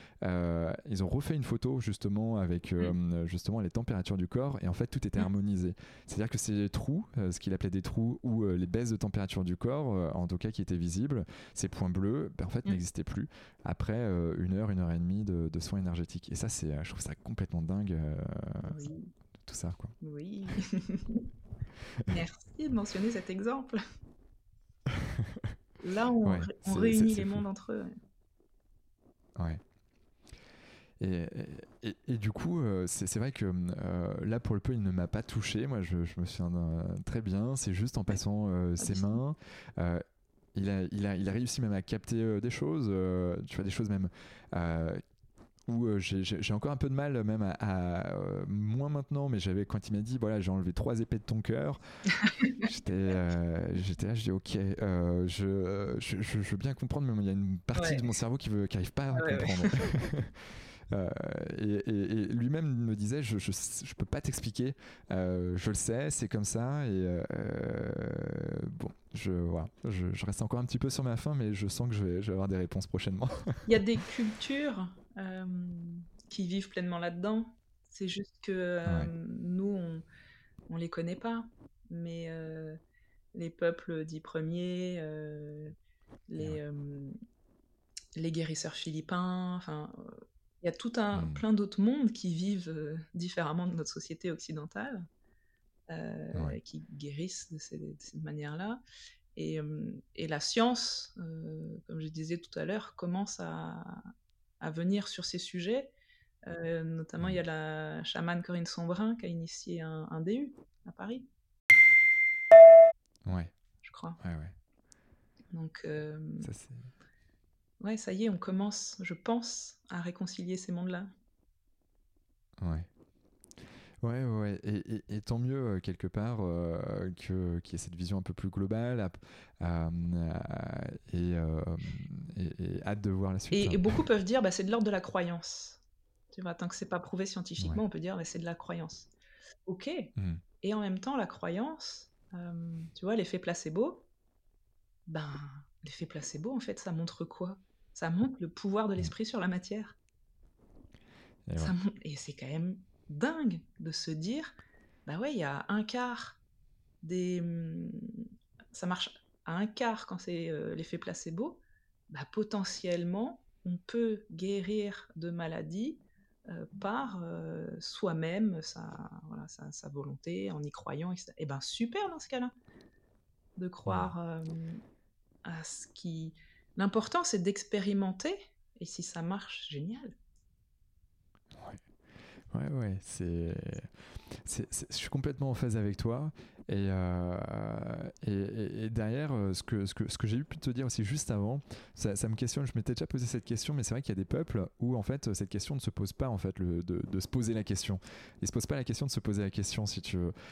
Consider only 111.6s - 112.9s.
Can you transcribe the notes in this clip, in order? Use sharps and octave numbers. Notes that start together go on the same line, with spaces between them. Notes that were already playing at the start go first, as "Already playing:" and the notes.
C7
E5